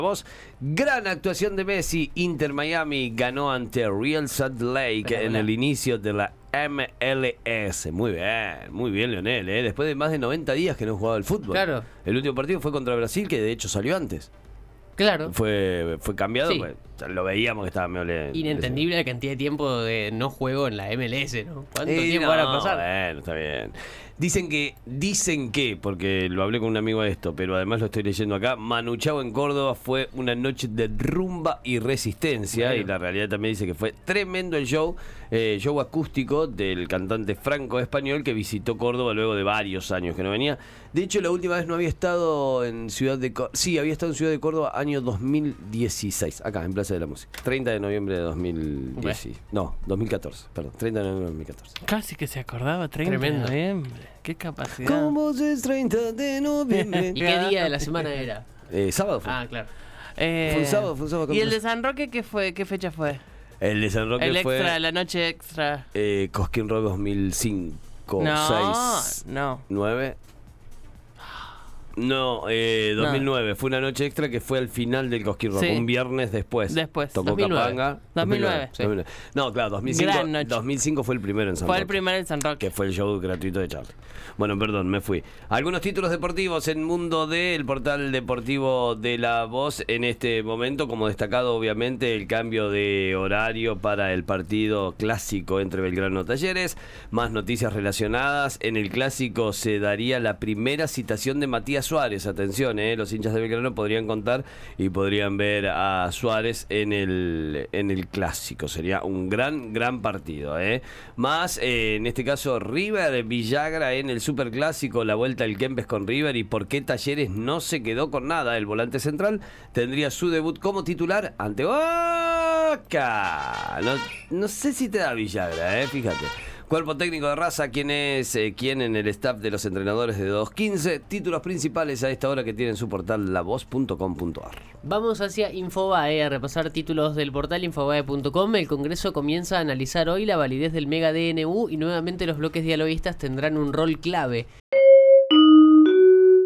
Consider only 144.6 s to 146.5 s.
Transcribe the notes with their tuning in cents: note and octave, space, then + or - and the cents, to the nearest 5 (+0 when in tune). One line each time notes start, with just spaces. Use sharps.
C#5 -45
D#4 -5
F#4 +15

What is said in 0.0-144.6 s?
Voz. Gran actuación de Messi, Inter Miami ganó ante Real Salt Lake en el inicio de la MLS. Muy bien, muy bien Leonel, ¿eh? después de más de 90 días que no jugaba el fútbol. Claro. El último partido fue contra Brasil, que de hecho salió antes. Claro. Fue, fue cambiado, Sí. pues, lo veíamos que estaba medio le- Inentendible la cantidad de tiempo de no juego en la MLS, ¿no? ¿Cuánto tiempo no, van a pasar? Bueno, está bien. Dicen que, dicen que, porque lo hablé con un amigo de esto, pero además lo estoy leyendo acá, Manuchao en Córdoba fue una noche de rumba y resistencia, y la realidad también dice que fue tremendo el show, eh, show acústico del cantante franco español que visitó Córdoba luego de varios años que no venía. De hecho, la última vez no había estado en Ciudad de Córdoba, sí, había estado en Ciudad de Córdoba año 2016, acá en Plaza de la Música, 30 de noviembre de 2010, no, 2014, perdón, 30 de noviembre de 2014. Casi que se acordaba 30 Tremendo. de noviembre. Qué capacidad. ¿Cómo es 30 de noviembre? ¿Y qué día de la semana era? Eh, sábado fue. Ah, claro. Eh, Fue un sábado, fue un sábado ¿Y el con- de San Roque qué fue? ¿Qué fecha fue? El de San Roque el fue extra, la noche extra. eh, Cosquín Rock 2005, No, 6, no. 9. No, eh, 2009. Fue una noche extra que fue al final del Cosquín Rock, Sí. un viernes después. Después, Tocó 2009. Capanga. 2009, sí. 2009. No, claro, 2005, Gran noche. 2005 fue el primero en San Fue Roque. el primer en San Roque. que fue el show gratuito de Charlie. Bueno, perdón, me fui. Algunos títulos deportivos en Mundo D, el portal deportivo de La Voz en este momento, como destacado obviamente el cambio de horario para el partido clásico entre Belgrano y Talleres, más noticias relacionadas, en el clásico se daría la primera citación de Matías Suárez, atención, eh, los hinchas de Belgrano podrían contar y podrían ver a Suárez en el, en el clásico, sería un gran, gran partido. Eh. Más, eh, en este caso, River Villagra en el Superclásico, la vuelta del Kempes con River y por qué Talleres no se quedó con nada. El volante central tendría su debut como titular ante Boca. No, no sé si te da Villagra, eh, fíjate. Cuerpo técnico de raza, quien es eh, quien en el staff de los entrenadores de 215. Títulos principales a esta hora que tienen su portal lavoz.com.ar. Vamos hacia Infobae a repasar títulos del portal infobae.com. El Congreso comienza a analizar hoy la validez del mega DNU y nuevamente los bloques dialoguistas tendrán un rol clave.